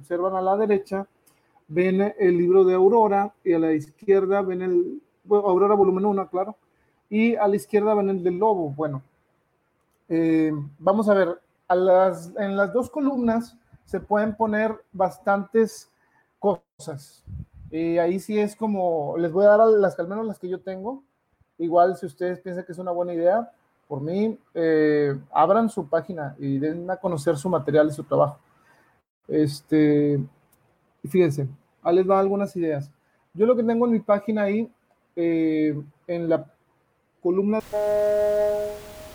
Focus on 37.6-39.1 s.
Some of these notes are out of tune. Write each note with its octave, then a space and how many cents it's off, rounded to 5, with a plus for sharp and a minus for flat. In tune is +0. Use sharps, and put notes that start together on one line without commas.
G#3 +5